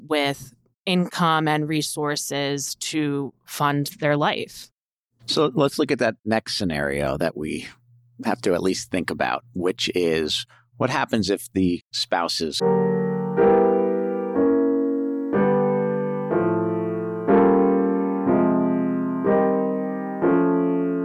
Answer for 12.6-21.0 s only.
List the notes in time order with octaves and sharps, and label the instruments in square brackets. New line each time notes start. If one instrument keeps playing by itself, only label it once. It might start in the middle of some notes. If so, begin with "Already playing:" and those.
Already playing: [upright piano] D3 F#3 A#3 D4 G4
G3 B3 E4 G4 A#4
A#3 C#4 E4
D3 G3 B3 D4
A2 F3 A3
G3 A#3 C#4 F4 A4
C3 F3 G#3
D#3 G3 C4 D#4 G4
F3 A3 C#4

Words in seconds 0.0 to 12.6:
with income and resources to fund their life. So let's look at that next scenario that we have to at least think about, which is what happens if the spouses